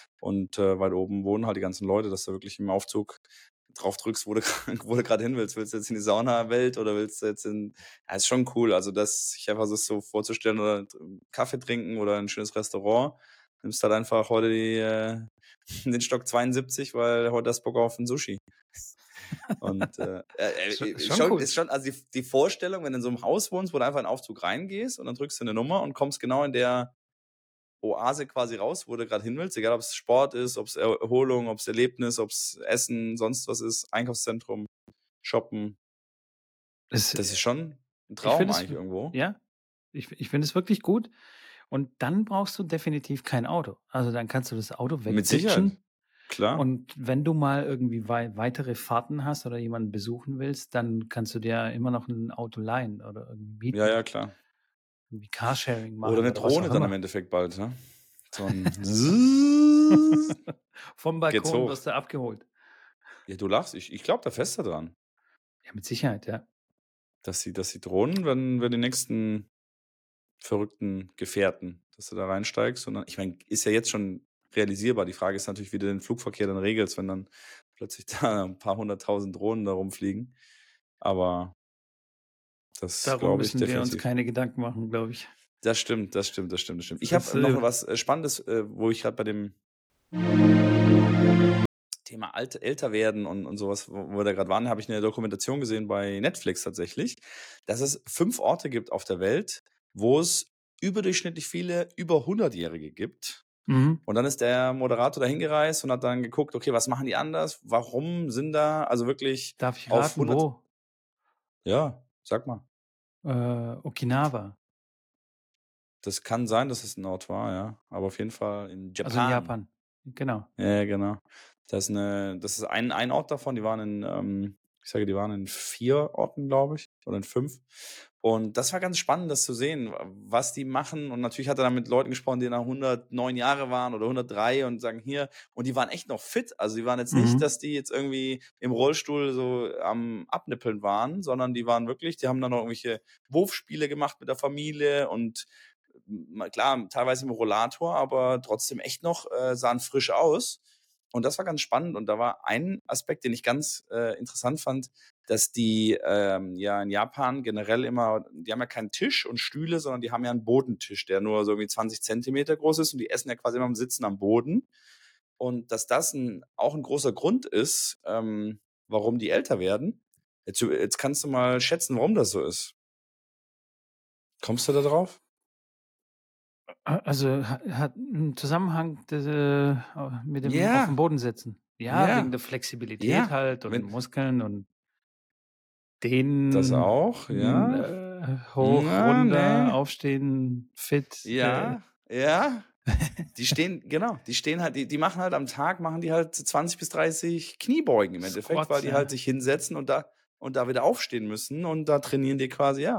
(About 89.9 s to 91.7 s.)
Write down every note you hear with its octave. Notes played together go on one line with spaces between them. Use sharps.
A2 F3 D#4
A2 F3 F4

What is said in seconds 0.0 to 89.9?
und äh, weil oben wohnen halt die ganzen Leute, dass du wirklich im Aufzug drauf drückst, wo du, wo du gerade hin willst. Willst du jetzt in die Sauna-Welt oder willst du jetzt in, ja, ist schon cool. Also das, sich einfach so vorzustellen oder Kaffee trinken oder ein schönes Restaurant, nimmst halt einfach heute die, äh, den Stock 72, weil heute das Bock auf ein Sushi. Und äh, äh, schon, äh, schon, schon ist schon, also die, die Vorstellung, wenn du in so einem Haus wohnst, wo du einfach in den Aufzug reingehst und dann drückst du eine Nummer und kommst genau in der Oase quasi raus, wo du gerade hin willst, egal ob es Sport ist, ob es Erholung, ob es Erlebnis, ob es Essen, sonst was ist, Einkaufszentrum, Shoppen. Das, das ist schon ein Traum eigentlich es, irgendwo. Ja, ich, ich finde es wirklich gut. Und dann brauchst du definitiv kein Auto. Also dann kannst du das Auto wegziehen. Mit Sicherheit. Klar. Und wenn du mal irgendwie wei weitere Fahrten hast oder jemanden besuchen willst, dann kannst du dir immer noch ein Auto leihen oder irgendwie mieten. Ja, ja, klar. Irgendwie Carsharing machen. Oder eine Drohne dann im Endeffekt bald, ne? So ein Vom Balkon wirst du abgeholt. Ja, du lachst. Ich, ich glaube da fester dran. Ja, mit Sicherheit, ja. Dass sie, dass sie Drohnen, wenn wir die nächsten verrückten Gefährten, dass du da reinsteigst. Und dann, ich meine, ist ja jetzt schon realisierbar. Die Frage ist natürlich, wie du den Flugverkehr dann regelst, wenn dann plötzlich da ein paar hunderttausend Drohnen da rumfliegen. Aber das Darum müssen ich, wir uns keine Gedanken machen, glaube ich. Das stimmt, das stimmt, das stimmt, das stimmt. Ich habe noch was äh, Spannendes, äh, wo ich gerade bei dem